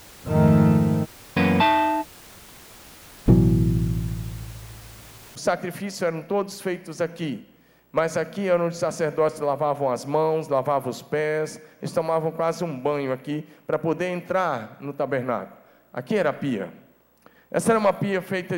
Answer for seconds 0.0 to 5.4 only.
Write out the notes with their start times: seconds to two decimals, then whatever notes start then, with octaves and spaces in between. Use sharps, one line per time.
0.25 F2 G#2 D#3 A3
1.37 F#2 E3 A#3 B3 C#4
1.60 D#4 E5 A5
3.28 A1 B2 E3 F#3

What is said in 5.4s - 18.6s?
sacrifício eram todos feitos aqui. Mas aqui era onde os sacerdotes lavavam as mãos, lavavam os pés, eles tomavam quase um banho aqui para poder entrar no tabernáculo. Aqui era a pia. Essa era uma pia feita